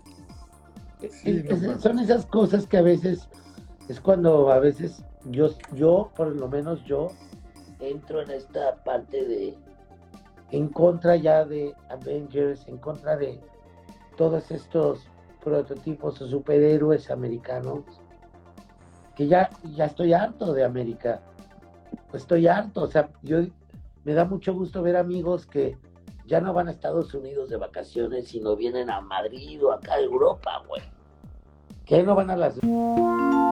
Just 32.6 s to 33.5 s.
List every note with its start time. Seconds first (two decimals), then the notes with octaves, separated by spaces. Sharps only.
32.63 A#3
32.97 F4
33.19 C#4
33.32 F5 A5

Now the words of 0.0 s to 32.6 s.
Sí, no es- mames. son esas cosas que a veces es cuando a veces yo, yo, por lo menos yo, entro en esta parte de en contra ya de Avengers, en contra de todos estos prototipos o superhéroes americanos, que ya, ya estoy harto de América. Estoy harto, o sea, yo me da mucho gusto ver amigos que ya no van a Estados Unidos de vacaciones, sino vienen a Madrid o acá a Europa, güey. Que no van a Las